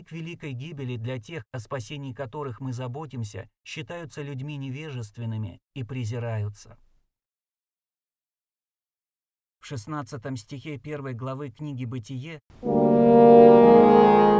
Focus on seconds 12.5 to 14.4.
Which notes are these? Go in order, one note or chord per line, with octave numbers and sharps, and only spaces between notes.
D2 C3 G3 A#3
F2 D#3 G#3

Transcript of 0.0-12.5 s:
к великой гибели для тех, о спасении которых мы заботимся, считаются людьми невежественными и презираются. В 16 стихе первой главы книги «Бытие»